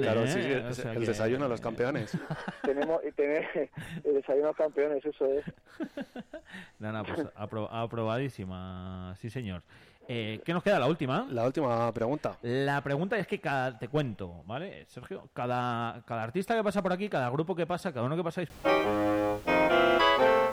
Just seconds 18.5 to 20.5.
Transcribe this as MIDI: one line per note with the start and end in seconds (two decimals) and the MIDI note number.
18.65 18.82 52
18.65 18.82 54
18.65 18.82 61
18.65 18.82 63
18.65 18.82 67
18.84 19.33 44
19.46 19.69 41
19.46 19.69 48
19.46 19.69 51
19.46 19.69 63
19.69 19.95 46
19.69 19.95 52
19.69 19.95 60
19.69 19.95 65
19.69 19.95 76
19.99 20.15 64
19.99 20.15 68
19.99 20.15 71
19.99 20.15 73
20.18 20.47 48
20.18 20.47 57
20.18 20.47 58
20.18 20.47 60
20.18 20.47 69